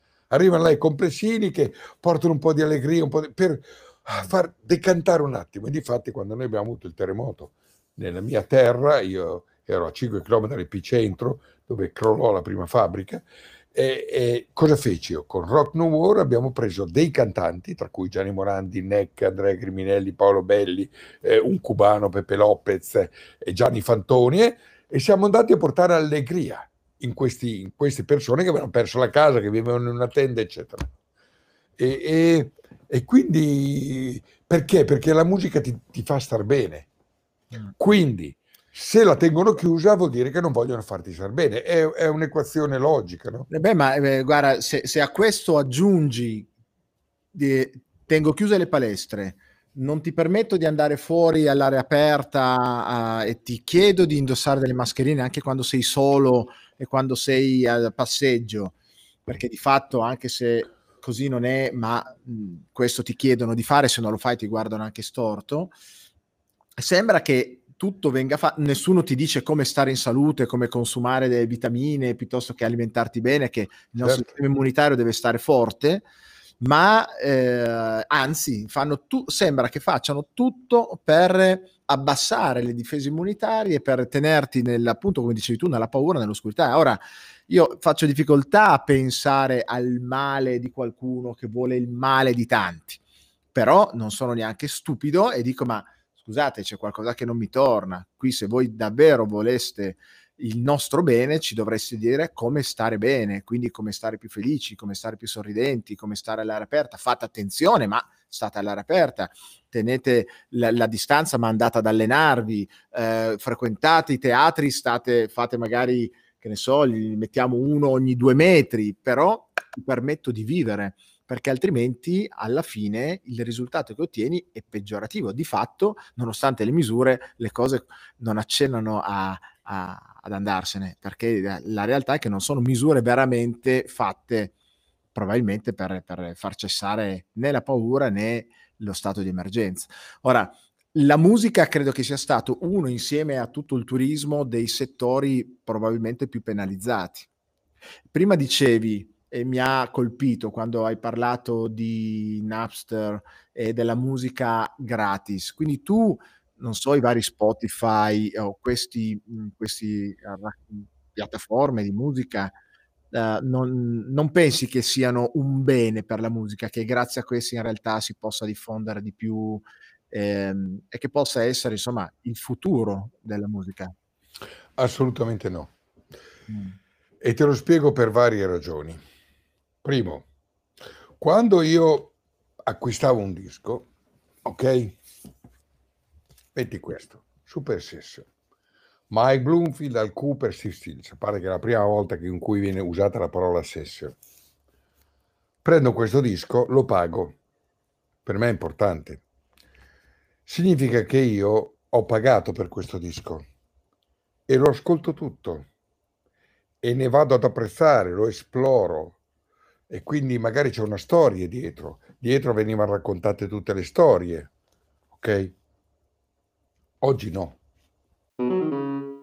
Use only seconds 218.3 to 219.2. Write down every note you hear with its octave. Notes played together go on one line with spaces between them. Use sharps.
B2
F#3
D#3
C#3